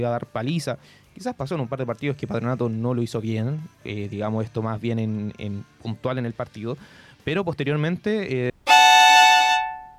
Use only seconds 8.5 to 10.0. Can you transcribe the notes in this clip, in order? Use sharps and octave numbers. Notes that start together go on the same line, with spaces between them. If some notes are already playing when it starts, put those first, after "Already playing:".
F#5 A5